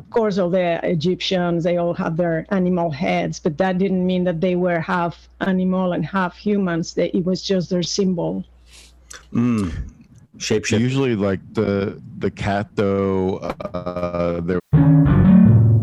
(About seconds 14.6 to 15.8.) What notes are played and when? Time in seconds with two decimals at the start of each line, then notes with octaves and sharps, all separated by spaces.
14.73 D3 D#3 C4 C#4
15.05 F#1 G2 B2 F3
15.25 F#3 A3
15.45 A2 C3